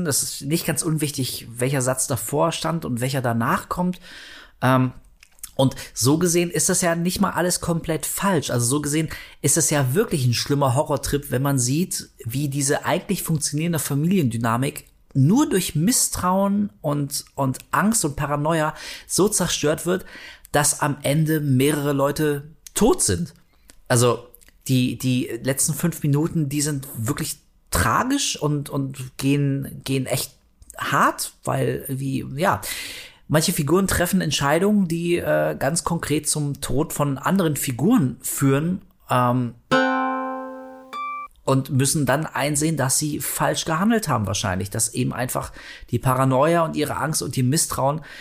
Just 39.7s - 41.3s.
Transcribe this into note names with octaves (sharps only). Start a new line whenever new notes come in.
C4 A4 F#5 G5
D6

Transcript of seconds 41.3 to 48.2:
und müssen dann einsehen, dass sie falsch gehandelt haben wahrscheinlich, dass eben einfach die Paranoia und ihre Angst und die Misstrauen,